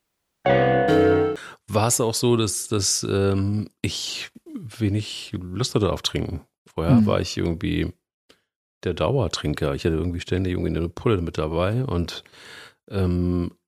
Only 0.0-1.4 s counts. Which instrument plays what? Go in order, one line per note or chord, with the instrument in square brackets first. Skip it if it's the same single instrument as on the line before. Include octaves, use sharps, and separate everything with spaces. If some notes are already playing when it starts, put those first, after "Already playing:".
[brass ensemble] C2 [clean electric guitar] B4 F5 F#5 [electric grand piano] C#5
[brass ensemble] F#2 [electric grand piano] D#3 [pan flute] A4